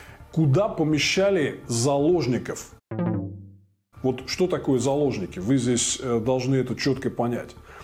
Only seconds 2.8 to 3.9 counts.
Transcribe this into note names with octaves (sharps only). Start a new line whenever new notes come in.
A2
F3
A2
G2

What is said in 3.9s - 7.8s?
Вот что такое заложники? Вы здесь э, должны это четко понять.